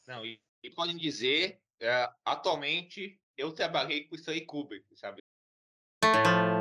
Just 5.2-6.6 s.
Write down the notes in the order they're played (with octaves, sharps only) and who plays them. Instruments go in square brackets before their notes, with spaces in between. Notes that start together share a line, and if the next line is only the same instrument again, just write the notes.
[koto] A3
A2
F3